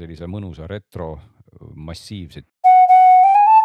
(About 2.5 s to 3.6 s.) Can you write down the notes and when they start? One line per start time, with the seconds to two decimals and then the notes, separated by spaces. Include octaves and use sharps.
2.64 F#5
2.88 F#5
3.24 G5
3.35 G#5
3.47 A5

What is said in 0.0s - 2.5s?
sellise mõnusa retro massiivse